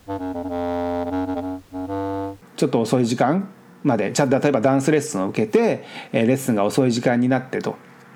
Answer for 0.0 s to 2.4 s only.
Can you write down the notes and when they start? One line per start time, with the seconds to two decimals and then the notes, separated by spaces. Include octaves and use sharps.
0.08 G2
0.19 F#2
0.34 F2
0.44 F#2
0.49 F2
1.05 F2
1.11 F#2
1.26 F#2
1.35 F2
1.41 F#2
1.72 F#2
1.88 G2